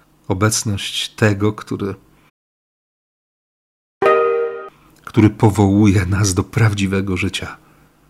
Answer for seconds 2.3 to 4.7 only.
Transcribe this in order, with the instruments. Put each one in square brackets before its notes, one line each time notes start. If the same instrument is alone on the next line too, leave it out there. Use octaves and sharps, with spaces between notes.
[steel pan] G4 D#5 [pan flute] A#4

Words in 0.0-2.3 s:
obecność tego, który,